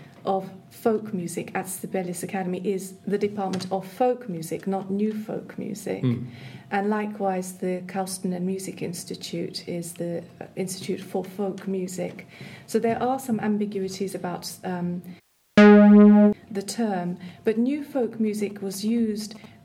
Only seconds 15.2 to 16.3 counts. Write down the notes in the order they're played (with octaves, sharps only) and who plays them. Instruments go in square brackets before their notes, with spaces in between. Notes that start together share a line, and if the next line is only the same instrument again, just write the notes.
[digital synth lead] G#3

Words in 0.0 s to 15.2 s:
of folk music at Sibelius Academy is the Department of Folk Music, not New Folk Music. Mm. And likewise, the Kaustinen Music Institute is the Institute for Folk Music. So there are some ambiguities about um,